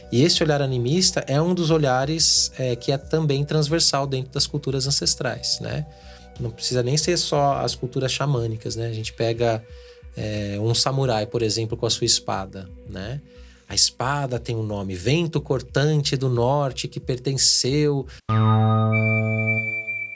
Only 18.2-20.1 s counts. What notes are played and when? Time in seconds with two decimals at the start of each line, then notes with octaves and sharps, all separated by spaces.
18.29 A2 D#6
18.92 D7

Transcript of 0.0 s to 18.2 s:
E esse olhar animista é um dos olhares é, que é também transversal dentro das culturas ancestrais, né? Não precisa nem ser só as culturas xamânicas, né? A gente pega é, um samurai, por exemplo, com a sua espada, né? A espada tem um nome, vento cortante do norte que pertenceu